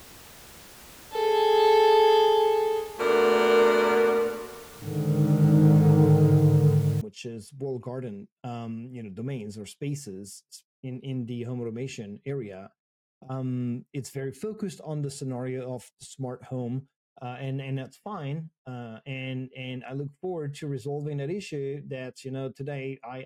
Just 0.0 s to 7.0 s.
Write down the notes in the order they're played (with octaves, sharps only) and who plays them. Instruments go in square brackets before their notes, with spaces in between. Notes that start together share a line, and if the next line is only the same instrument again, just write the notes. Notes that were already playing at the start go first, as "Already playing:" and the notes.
[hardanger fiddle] G#4 A4
[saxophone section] A#2 A3 B3 D4 F#4 A#4
[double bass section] G#2 D3 D#3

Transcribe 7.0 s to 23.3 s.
which is walled garden, um, you know, domains or spaces in in the home automation area. Um, it's very focused on the scenario of smart home, uh, and and that's fine. Uh, and and I look forward to resolving that issue that you know today I